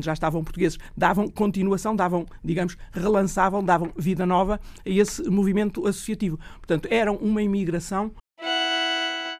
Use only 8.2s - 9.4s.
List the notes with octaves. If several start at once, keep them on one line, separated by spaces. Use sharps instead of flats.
E4 F#5